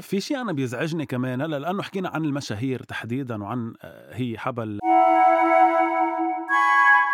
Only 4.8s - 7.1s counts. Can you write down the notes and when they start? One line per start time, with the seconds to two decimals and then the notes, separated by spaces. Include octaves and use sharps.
4.82 E4 F#5 A#5
6.50 G#5 B5 C#6 G#6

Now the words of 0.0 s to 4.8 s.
في شيء أنا بيزعجني كمان هلا لأنه حكينا عن المشاهير تحديدا وعن آه، هي حبل